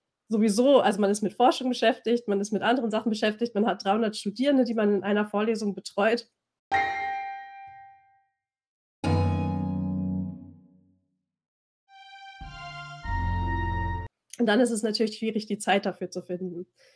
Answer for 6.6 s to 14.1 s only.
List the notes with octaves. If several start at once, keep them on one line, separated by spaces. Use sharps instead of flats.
G5 A#6 C7
F#2 D#3 A#3 B3 G#5
G5
D3 F5 C6 F6
F1 F2 A2 G3 A#5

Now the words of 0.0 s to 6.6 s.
sowieso, also man ist mit Forschung beschäftigt, man ist mit anderen Sachen beschäftigt, man hat 300 Studierende, die man in einer Vorlesung betreut.